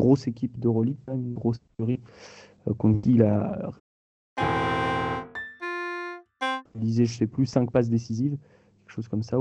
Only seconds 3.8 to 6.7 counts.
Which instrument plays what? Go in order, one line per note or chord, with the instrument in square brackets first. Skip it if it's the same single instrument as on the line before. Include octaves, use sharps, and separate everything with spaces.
[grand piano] E1 A2 G#5 [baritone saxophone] C4
[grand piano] A6
[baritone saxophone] F4
C4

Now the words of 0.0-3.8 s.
grosse équipe d'Euroleague, une grosse série, contre qui il a